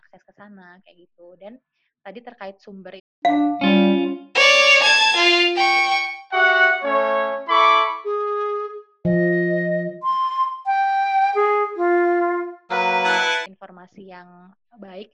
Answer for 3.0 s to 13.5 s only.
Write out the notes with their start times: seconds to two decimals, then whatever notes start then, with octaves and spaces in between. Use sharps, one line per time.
3.25 D4 F5
3.61 G3 C#4 F4
4.35 C#5 D5
4.83 A5 G#6
5.16 F4
5.56 G5 C#6
6.32 F#4 G4 E5 F#5
6.82 A3 C#4 C#5
7.49 E4 A4 B5 C#6 D6
8.04 G#4
9.05 F3 D#5
10.03 C6
10.66 G5
11.35 G#4
11.77 F4
12.70 F#3 A#3 A#4 B4
13.04 E4 F#5 A5